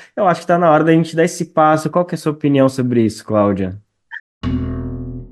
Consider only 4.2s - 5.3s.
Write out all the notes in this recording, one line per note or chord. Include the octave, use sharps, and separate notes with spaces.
E1 C4